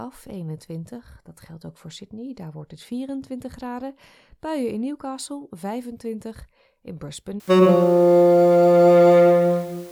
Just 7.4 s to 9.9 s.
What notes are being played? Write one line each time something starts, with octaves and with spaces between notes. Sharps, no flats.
F#3
F#3
F3